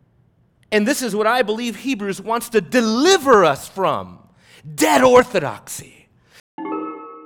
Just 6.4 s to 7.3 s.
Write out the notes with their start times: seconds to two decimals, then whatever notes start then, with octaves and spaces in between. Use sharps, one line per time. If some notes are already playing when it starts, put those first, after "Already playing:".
6.58 D#4
6.65 G4
6.72 A#4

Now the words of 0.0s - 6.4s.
And this is what I believe Hebrews wants to deliver us from dead orthodoxy,